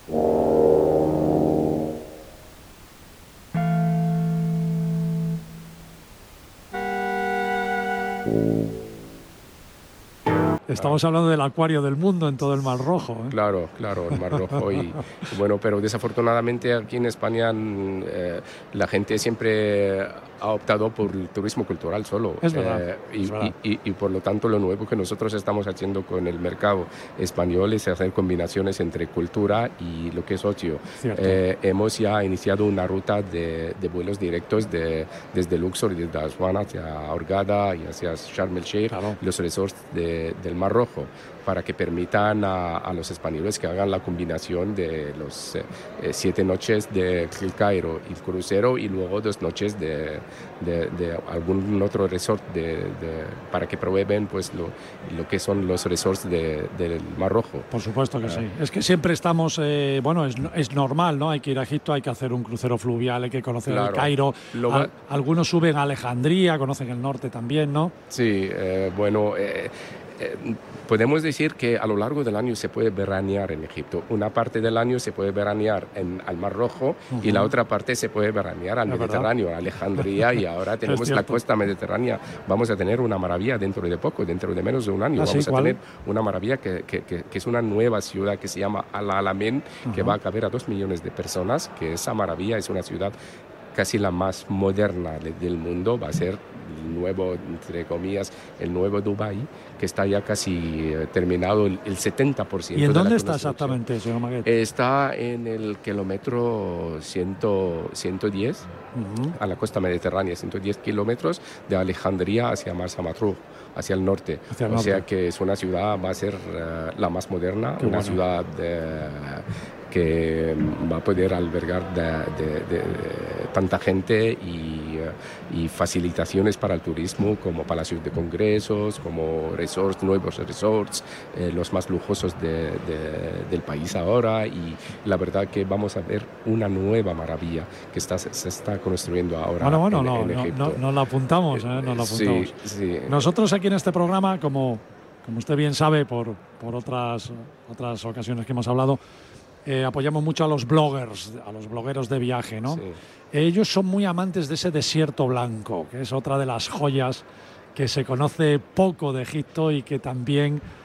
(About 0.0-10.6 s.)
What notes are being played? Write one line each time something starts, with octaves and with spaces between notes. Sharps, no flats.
F#1 D#2
E3 A3 F5
G3 A#3 F#5
A1
G2 A#2 E3 D#4 G4 A4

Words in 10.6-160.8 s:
estamos hablando del acuario del mundo en todo el Mar Rojo. ¿eh? Claro, claro, el Mar Rojo. Y, bueno, pero desafortunadamente aquí en España mm, eh, la gente siempre ha optado por el turismo cultural solo. Es verdad, Eh, y, es verdad. y- y- por lo tanto lo nuevo que nosotros estamos haciendo con el mercado español es hacer combinaciones entre cultura y lo que es ocio. Eh, hemos ya iniciado una ruta de, de vuelos directos de, desde Luxor y desde Aswan hacia Hurghada y hacia Sharm el Sheikh, los resorts de- del Mar Rojo, para que permitan a, a los españoles que hagan la combinación de los eh, eh, siete noches de El Cairo y el crucero y luego dos noches de, de- de algún otro resort de, para que prueben pues lo, lo que son los resorts de- del Mar Rojo. Por supuesto que Ah. sí. Es que siempre estamos, eh, bueno, es, es normal, ¿no? Hay que ir a Egipto, hay que hacer un crucero fluvial, hay que conocer el Claro. Cairo. Lo algunos suben a Alejandría, conocen el norte también, ¿no? Sí, eh, bueno, eh, eh, podemos decir que a lo largo del año se puede veranear en Egipto. Una parte del año se puede veranear en, al Mar Rojo y la otra parte se puede veranear al verdad. Mediterráneo, a Alejandría y ahora tenemos la costa mediterránea. Vamos a tener una maravilla dentro de poco, dentro de menos de un año. ¿Ah, sí? Vamos a ¿Cuál? tener una maravilla que, que- que- que es una nueva ciudad que se llama Al Alamein, que Ajá. va a caber a dos millones de personas, que esa maravilla es una ciudad casi la más moderna de- del mundo, va a ser el nuevo, entre comillas, el nuevo Dubai, que está ya casi eh, terminado el, el 70%. ¿Y en dónde está exactamente, señor Maguet? Está en el kilómetro 100 110, Ujú. a la costa mediterránea, 110 kilómetros de Alejandría hacia Marsa Matruh, hacia el norte. Hacia el o norte. sea que es una ciudad, va a ser eh, la más moderna, Qué una bueno. ciudad eh, que va a poder albergar de, de- de tanta gente y, y facilitaciones para el turismo como palacios de congresos, como resorts, nuevos resorts, eh, los más lujosos de- de- del país ahora y la verdad que vamos a ver una nueva maravilla que está, se está construyendo ahora Bueno, bueno, en, no, en no, Egipto. no- nos la apuntamos, ¿eh? Nos la Sí, apuntamos. sí. Nosotros aquí en este programa, como, como usted bien sabe por, por otras, otras ocasiones que hemos hablado, eh, apoyamos mucho a los bloggers, a los blogueros de viaje, ¿no? Ellos son muy amantes de ese desierto blanco, que es otra de las joyas que se conoce poco de Egipto y que también